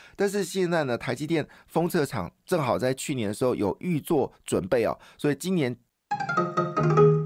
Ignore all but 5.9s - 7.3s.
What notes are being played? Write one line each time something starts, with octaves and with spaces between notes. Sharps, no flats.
G#5
G5
F5
F3 D#5
F3 D#5
D#2 D#4
F4
G4
D#2 G#4